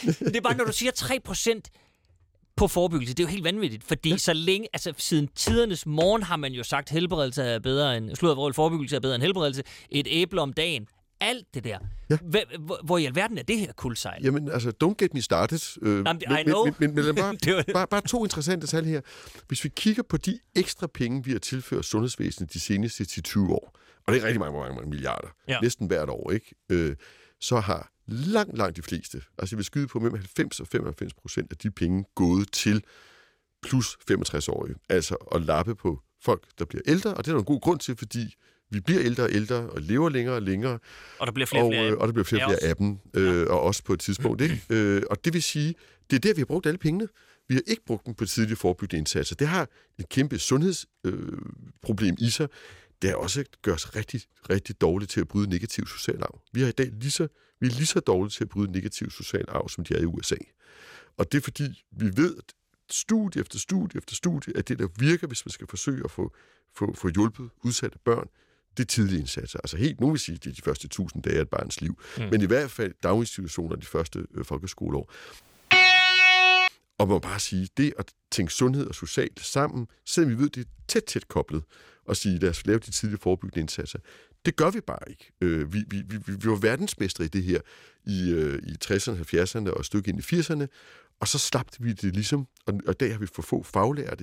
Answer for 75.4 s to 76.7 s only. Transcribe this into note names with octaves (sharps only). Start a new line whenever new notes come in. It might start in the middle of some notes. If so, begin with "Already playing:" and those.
F#4